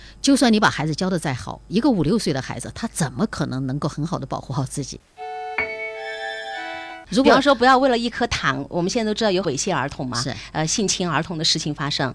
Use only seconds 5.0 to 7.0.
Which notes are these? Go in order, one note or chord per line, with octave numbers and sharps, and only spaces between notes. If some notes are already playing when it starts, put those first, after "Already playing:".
A4 F#5
E5 C#7
G5 G#6 A6
E4 F#5